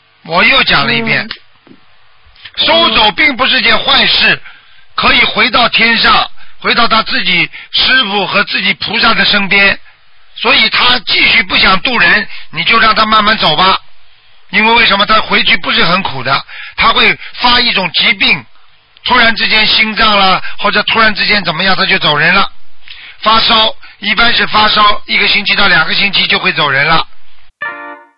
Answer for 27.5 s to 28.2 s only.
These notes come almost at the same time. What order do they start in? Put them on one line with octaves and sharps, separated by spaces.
D5 A#4 F4 D4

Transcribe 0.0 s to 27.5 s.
我又讲了一遍，收走并不是件坏事。可以回到天上，回到他自己师傅和自己菩萨的身边，所以他继续不想渡人，你就让他慢慢走吧。因为为什么他回去不是很苦的？他会发一种疾病，突然之间心脏了，或者突然之间怎么样，他就走人了。发烧一般是发烧一个星期到两个星期就会走人了，